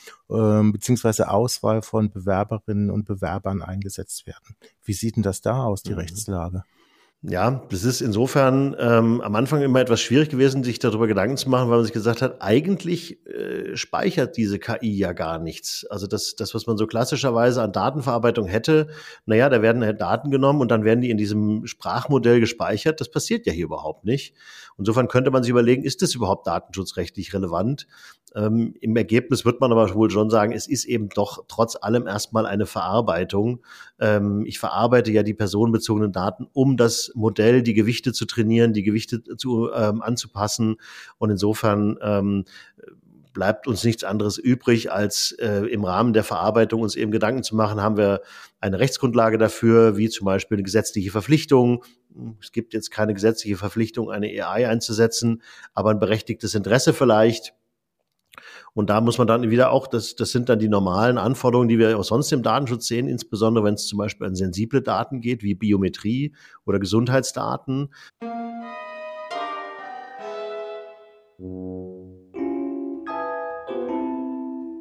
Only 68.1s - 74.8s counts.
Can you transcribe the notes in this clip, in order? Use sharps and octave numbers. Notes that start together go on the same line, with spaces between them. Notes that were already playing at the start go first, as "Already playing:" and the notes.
A#3 F5
D#5 B5
D4 G4 A#4 F5 C6
B3 G5
G#3 B3 E5
F#2
C#4 E4 F4 G4
B4 E5 G#5 A5 D#6 G#6
B3 F4 G4 B4 C5
C4 E4 A5